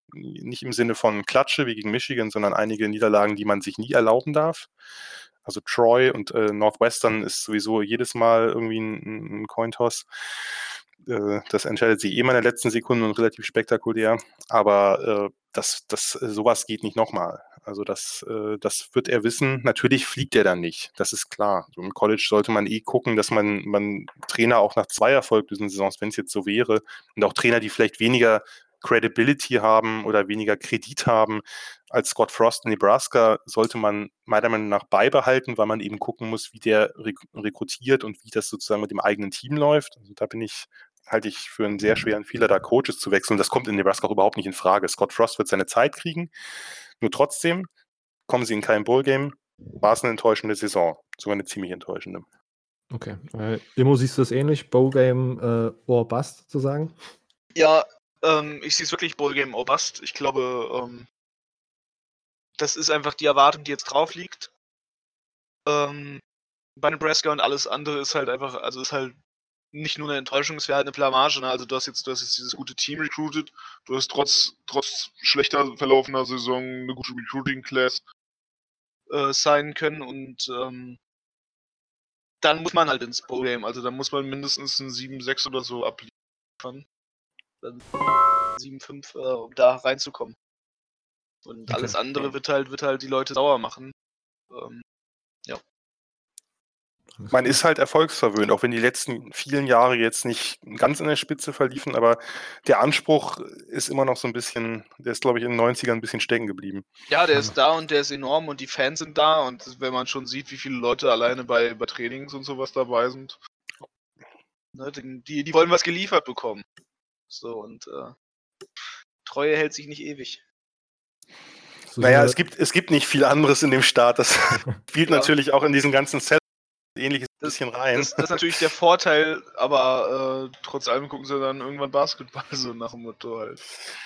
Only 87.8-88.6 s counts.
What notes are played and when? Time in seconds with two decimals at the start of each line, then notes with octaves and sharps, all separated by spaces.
87.94 C#5
88.01 C6
88.07 E5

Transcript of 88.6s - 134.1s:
7-5, äh, um da reinzukommen. Und okay. alles andere wird halt, wird halt die Leute sauer machen. Ähm, ja. Man ist halt erfolgsverwöhnt, auch wenn die letzten vielen Jahre jetzt nicht ganz in der Spitze verliefen, aber der Anspruch ist immer noch so ein bisschen, der ist, glaube ich, in den 90ern ein bisschen stecken geblieben. Ja, der ist da und der ist enorm und die Fans sind da und wenn man schon sieht, wie viele Leute alleine bei, bei Trainings und sowas dabei sind, ne, die, die wollen was geliefert bekommen. So und äh, Treue hält sich nicht ewig. So naja, es gibt, es gibt nicht viel anderes in dem Staat. Das spielt ja. natürlich auch in diesen ganzen Cell ähnliches das, bisschen rein. Das, das, ist natürlich der Vorteil, aber äh, trotz allem gucken sie dann irgendwann Basketball, so nach dem Motto halt.